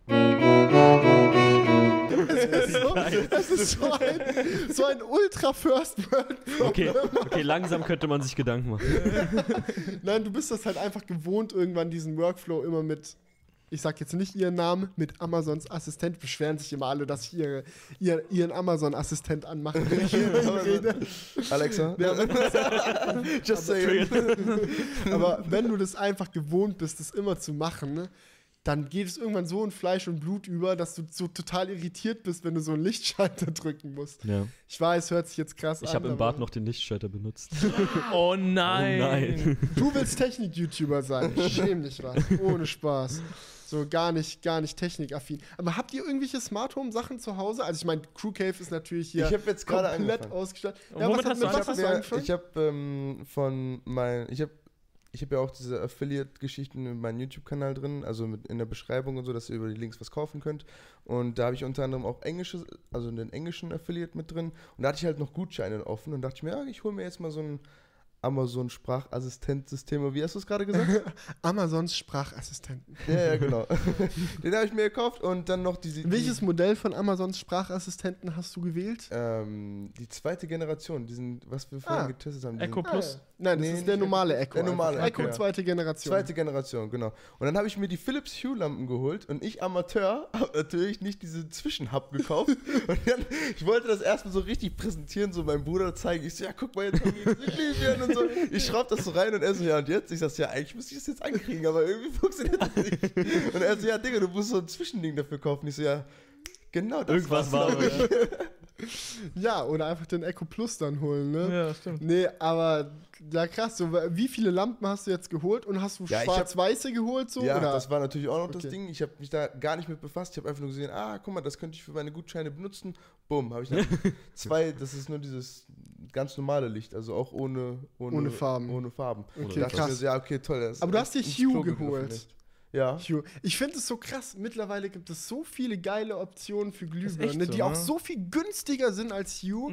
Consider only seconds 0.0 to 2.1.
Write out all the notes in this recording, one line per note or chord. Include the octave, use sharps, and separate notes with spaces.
A#2 C#4
B2 E4
D3 F#4
B2 E4
B2 F#4
A#2 E4